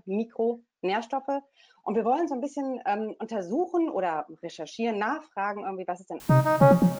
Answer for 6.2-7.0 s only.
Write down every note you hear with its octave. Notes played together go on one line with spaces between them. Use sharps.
C3 D#4
D#4
C#3 C#4
F3
F3